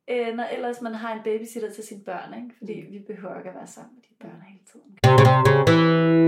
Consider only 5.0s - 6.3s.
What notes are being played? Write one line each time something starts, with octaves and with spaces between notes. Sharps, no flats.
C3
C#3
C3
C#3
E3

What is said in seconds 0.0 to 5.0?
Øh, når ellers man har en babysitter til sine børn, ikke? Fordi mm. vi behøver ikke at være sammen med de børn hele tiden.